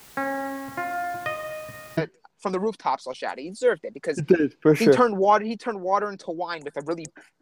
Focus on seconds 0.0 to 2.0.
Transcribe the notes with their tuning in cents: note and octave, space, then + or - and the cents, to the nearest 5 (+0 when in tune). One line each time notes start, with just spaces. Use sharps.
C#4 -30
F4 +15
D#5 -10